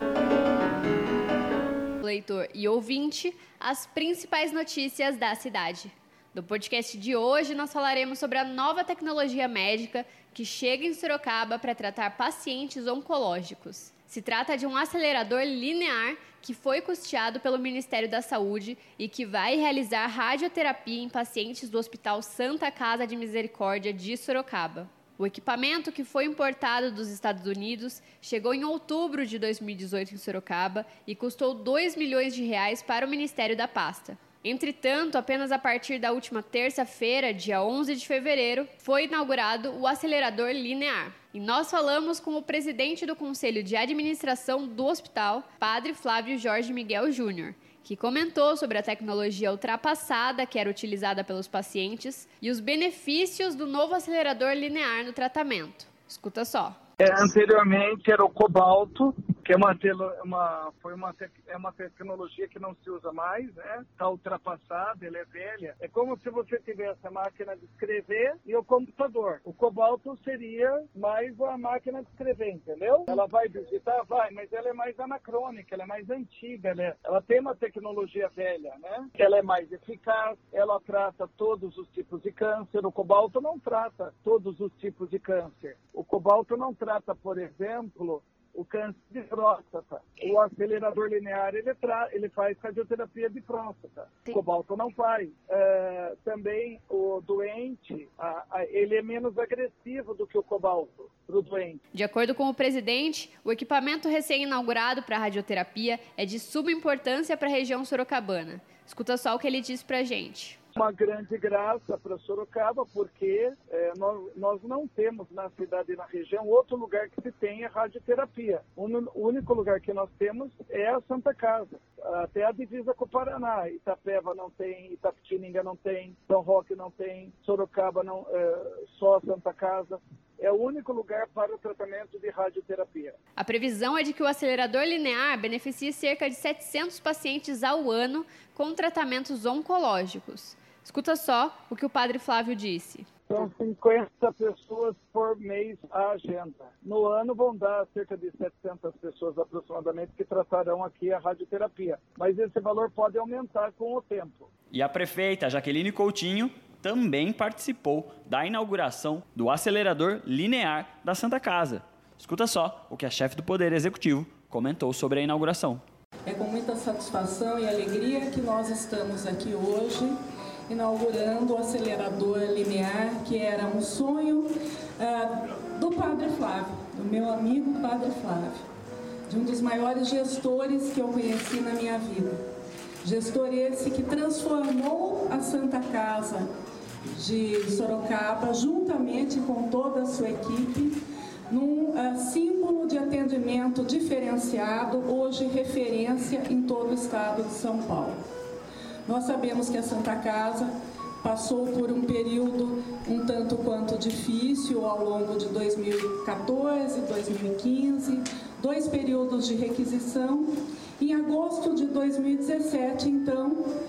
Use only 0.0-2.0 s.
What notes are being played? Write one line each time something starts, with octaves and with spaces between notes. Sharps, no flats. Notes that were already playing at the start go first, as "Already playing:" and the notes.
Already playing: G#3 A3 B3 C#4
B3 D4
A3 C#4
B3 D4
D3 F#3
E3 G#3
G#3 B3
B3 D4
A3 C#4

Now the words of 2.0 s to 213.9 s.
leitor e ouvinte, as principais notícias da cidade. No podcast de hoje, nós falaremos sobre a nova tecnologia médica que chega em Sorocaba para tratar pacientes oncológicos. Se trata de um acelerador linear que foi custeado pelo Ministério da Saúde e que vai realizar radioterapia em pacientes do Hospital Santa Casa de Misericórdia de Sorocaba. O equipamento, que foi importado dos Estados Unidos, chegou em outubro de 2018 em Sorocaba e custou 2 milhões de reais para o Ministério da Pasta. Entretanto, apenas a partir da última terça-feira, dia 11 de fevereiro, foi inaugurado o acelerador linear. E nós falamos com o presidente do Conselho de Administração do hospital, Padre Flávio Jorge Miguel Júnior, que comentou sobre a tecnologia ultrapassada que era utilizada pelos pacientes e os benefícios do novo acelerador linear no tratamento. Escuta só. É, anteriormente era o cobalto, que é uma, uma, foi uma, é uma tecnologia que não se usa mais, né? Está ultrapassada, ela é velha. É como se você tivesse a máquina de escrever e o computador. O cobalto seria mais a máquina de escrever, entendeu? Ela vai digitar, vai, mas ela é mais anacrônica, ela é mais antiga, ela, é, ela tem uma tecnologia velha, né? Ela é mais eficaz, ela trata todos os tipos de câncer. O cobalto não trata todos os tipos de câncer. O cobalto não trata, por exemplo, o câncer de próstata. O acelerador linear, ele, tra ele faz radioterapia de próstata. Sim. Cobalto não faz. É, também o doente, a, a, ele é menos agressivo do que o cobalto para o doente. De acordo com o presidente, o equipamento recém-inaugurado para radioterapia é de suma importância para a região sorocabana. Escuta só o que ele disse para a gente uma grande graça para Sorocaba, porque é, nós, nós, não temos na cidade e na região outro lugar que se tenha radioterapia. O único lugar que nós temos é a Santa Casa. Até a divisa com o Paraná. Itapeva não tem, Itapetininga não tem, São Roque não tem, Sorocaba não, é, só a Santa Casa é o único lugar para o tratamento de radioterapia. A previsão é de que o acelerador linear beneficie cerca de 700 pacientes ao ano com tratamentos oncológicos. Escuta só o que o padre Flávio disse. São 50 pessoas por mês a agenda. No ano vão dar cerca de 700 pessoas aproximadamente que tratarão aqui a radioterapia. Mas esse valor pode aumentar com o tempo. E a prefeita Jaqueline Coutinho também participou da inauguração do acelerador linear da Santa Casa. Escuta só o que a chefe do Poder Executivo comentou sobre a inauguração. É com muita satisfação e alegria que nós estamos aqui hoje inaugurando o acelerador linear, que era um sonho uh, do Padre Flávio, do meu amigo Padre Flávio, de um dos maiores gestores que eu conheci na minha vida. Gestor esse que transformou a Santa Casa de Sorocaba, juntamente com toda a sua equipe, num uh, símbolo de atendimento diferenciado, hoje referência em todo o estado de São Paulo. Nós sabemos que a Santa Casa passou por um período um tanto quanto difícil ao longo de 2014, 2015, dois períodos de requisição. Em agosto de 2017, então,